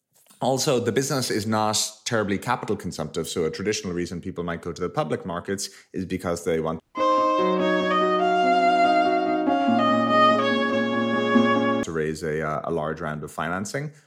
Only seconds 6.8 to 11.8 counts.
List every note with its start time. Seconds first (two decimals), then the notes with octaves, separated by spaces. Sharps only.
6.97 D#4 C5
7.18 D#4
7.38 F#3
7.59 D#4 C#5
7.81 D#4
7.90 D#5
8.01 F#4
8.22 F#4 F5
8.43 C4
8.63 D#4
8.84 D#4
9.05 F#4
9.26 D#4
9.47 C#4 F5
9.67 A#2
9.78 D#5
9.89 A#2
10.09 G#3 D#5
10.31 G#3
10.41 C#5
10.51 A#2
10.72 A#2 C#5
10.93 A#2
11.13 G#3
11.35 A#2
11.56 C#4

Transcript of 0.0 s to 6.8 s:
also, the business is not terribly capital consumptive. So, a traditional reason people might go to the public markets is because they want